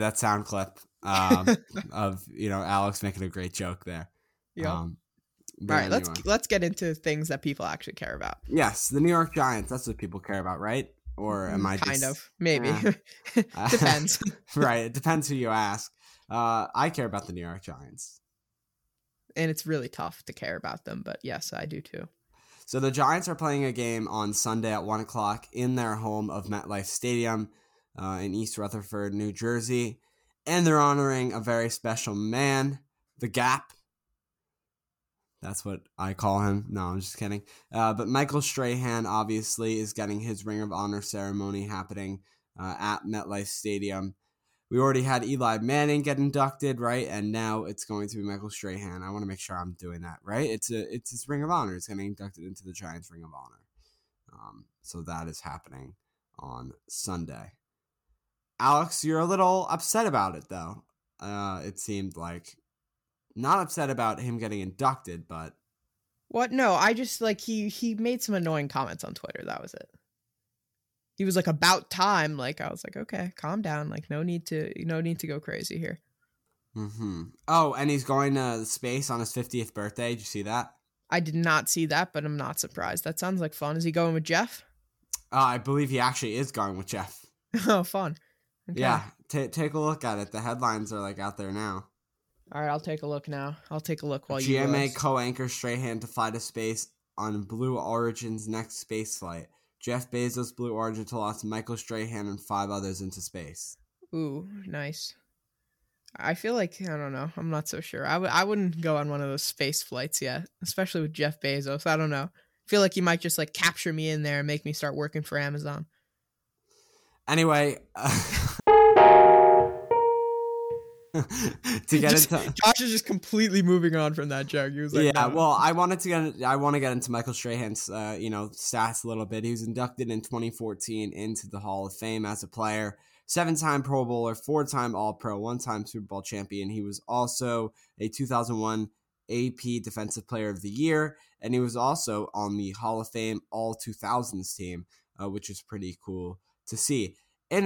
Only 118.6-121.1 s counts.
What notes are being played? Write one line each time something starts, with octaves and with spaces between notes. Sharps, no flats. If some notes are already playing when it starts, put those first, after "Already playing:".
G#4 A4
F#4 G4 A#4 D#5 F5 G#5
A#4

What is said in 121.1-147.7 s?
to get Just- into Josh is just completely moving on from that joke. He was like, yeah, no. well, I wanted to get I want to get into Michael Strahan's uh, you know stats a little bit. He was inducted in 2014 into the Hall of Fame as a player, seven-time Pro Bowler, four-time All-Pro, one-time Super Bowl champion. He was also a 2001 AP Defensive Player of the Year, and he was also on the Hall of Fame All 2000s team, uh, which is pretty cool to see. In